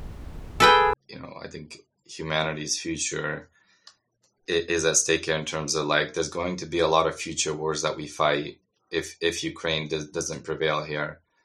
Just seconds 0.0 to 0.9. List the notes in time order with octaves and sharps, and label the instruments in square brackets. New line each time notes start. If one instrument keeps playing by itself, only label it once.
[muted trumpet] G#4 [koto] A4 B4 G5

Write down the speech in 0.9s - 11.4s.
you know, I think humanity's future is at stake here in terms of like, there's going to be a lot of future wars that we fight if, if Ukraine does, doesn't prevail here.